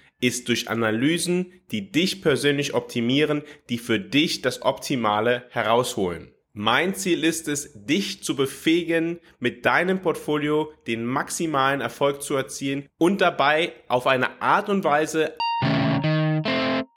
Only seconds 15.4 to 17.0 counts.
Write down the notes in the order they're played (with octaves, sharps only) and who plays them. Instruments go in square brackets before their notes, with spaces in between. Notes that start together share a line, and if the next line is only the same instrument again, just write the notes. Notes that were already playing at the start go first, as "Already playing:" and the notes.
Already playing: [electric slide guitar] A#5
C3 D#3 A3 C#4
D#3
A3 C4